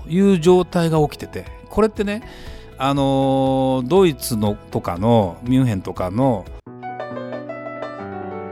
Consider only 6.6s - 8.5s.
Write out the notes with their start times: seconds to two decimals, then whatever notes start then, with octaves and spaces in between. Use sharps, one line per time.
6.66 B2
6.83 F#5
6.89 B3
7.00 D5
7.11 B2
7.16 C5
7.32 D4 D5
7.49 E5
7.55 D4
7.66 E5
7.76 D4
7.82 D5
7.98 G2 G4
8.12 F#4
8.21 F#3 G4
8.31 A4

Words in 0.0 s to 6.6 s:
いう状態が起きててこれってねあのドイツのとかのミュンヘンとかの